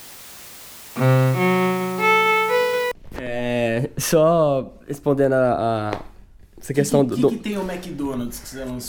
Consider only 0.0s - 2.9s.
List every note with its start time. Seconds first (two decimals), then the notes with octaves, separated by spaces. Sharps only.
0.97 C3
1.38 F#3
2.00 A4
2.49 B4